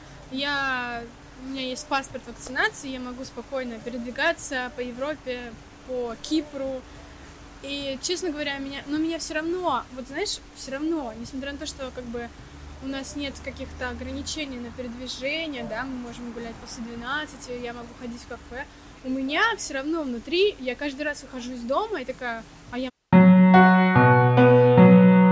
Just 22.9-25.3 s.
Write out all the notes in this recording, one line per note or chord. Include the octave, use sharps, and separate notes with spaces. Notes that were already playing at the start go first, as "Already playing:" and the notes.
F#3
F#4
B2
B3
F#3